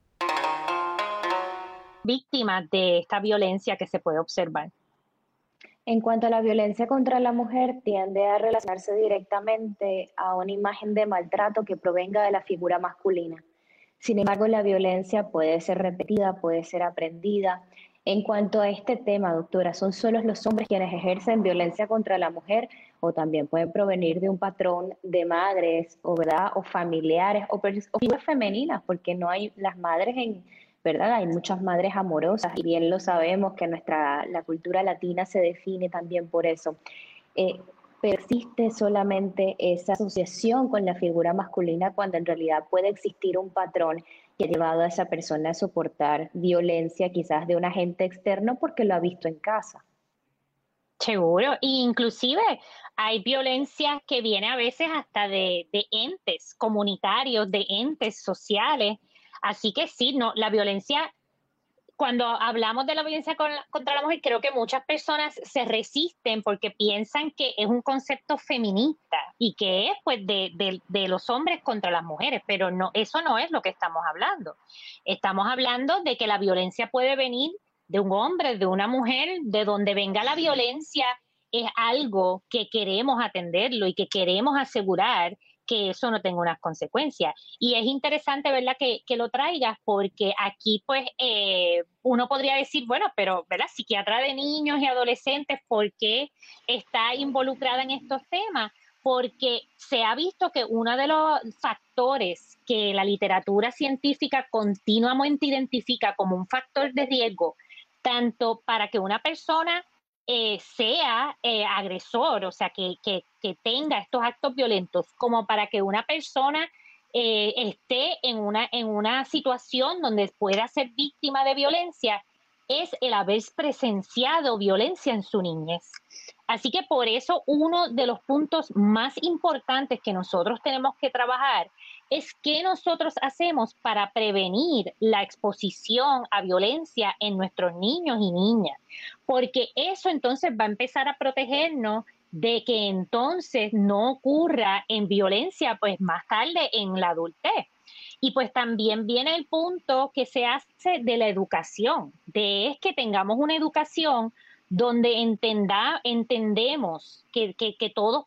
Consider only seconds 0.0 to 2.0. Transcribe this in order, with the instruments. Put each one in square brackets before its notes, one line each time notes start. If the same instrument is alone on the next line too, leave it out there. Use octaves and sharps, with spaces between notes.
[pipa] F3
D#3
C#3
D#3
F3
G#3
F3
F#3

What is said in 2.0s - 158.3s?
víctimas de esta violencia que se puede observar. En cuanto a la violencia contra la mujer, tiende a relacionarse directamente a una imagen de maltrato que provenga de la figura masculina. Sin embargo, la violencia puede ser repetida, puede ser aprendida. En cuanto a este tema, doctora, ¿son solo los hombres quienes ejercen violencia contra la mujer o también pueden provenir de un patrón de madres o, ¿verdad? o familiares o, o figuras femeninas? Porque no hay las madres en, ¿verdad? Hay muchas madres amorosas y bien lo sabemos que nuestra, la cultura latina se define también por eso. Eh, persiste solamente esa asociación con la figura masculina cuando en realidad puede existir un patrón que ha llevado a esa persona a soportar violencia quizás de un agente externo porque lo ha visto en casa. Seguro, e inclusive hay violencia que viene a veces hasta de, de entes comunitarios, de entes sociales, Así que sí, no, la violencia, cuando hablamos de la violencia contra la mujer, creo que muchas personas se resisten porque piensan que es un concepto feminista y que es pues de, de los hombres contra las mujeres, pero no, eso no es lo que estamos hablando. Estamos hablando de que la violencia puede venir de un hombre, de una mujer, de donde venga la violencia, es algo que queremos atenderlo y que queremos asegurar que eso no tenga unas consecuencias. Y es interesante, ¿verdad?, que, lo traigas porque aquí, pues, eh, uno podría decir, bueno, pero, ¿verdad?, psiquiatra de niños y adolescentes, ¿por qué está involucrada en estos temas? Porque se ha visto que uno de los factores que la literatura científica continuamente identifica como un factor de riesgo, tanto para que una persona eh, sea eh, agresor, o sea, que, tenga estos actos violentos, como para que una persona eh, esté en una, en una situación donde pueda ser víctima de violencia, es el haber presenciado violencia en su niñez. Así que por eso uno de los puntos más importantes que nosotros tenemos que trabajar es qué nosotros hacemos para prevenir la exposición a violencia en nuestros niños y niñas, porque eso entonces va a empezar a protegernos de que entonces no ocurra en violencia pues más tarde en la adultez. Y pues también viene el punto que se hace de la educación, de es que tengamos una educación donde entenda, entendemos, que, todos